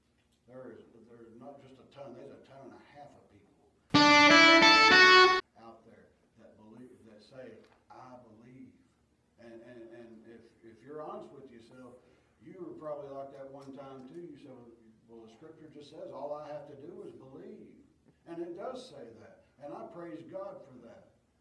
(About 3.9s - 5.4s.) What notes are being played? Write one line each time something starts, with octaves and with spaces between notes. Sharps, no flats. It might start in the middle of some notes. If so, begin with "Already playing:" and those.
D4
E4
A4
F#4